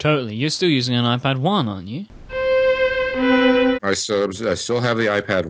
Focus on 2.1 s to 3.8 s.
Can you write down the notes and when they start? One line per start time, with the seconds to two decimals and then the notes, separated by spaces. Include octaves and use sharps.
2.32 C5
3.17 C4 B4